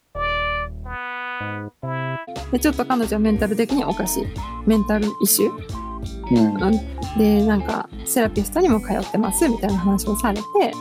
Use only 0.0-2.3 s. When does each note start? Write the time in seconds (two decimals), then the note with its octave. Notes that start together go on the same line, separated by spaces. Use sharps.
0.15 D#1 D5
0.86 B3
1.41 G#2
1.83 C3 E4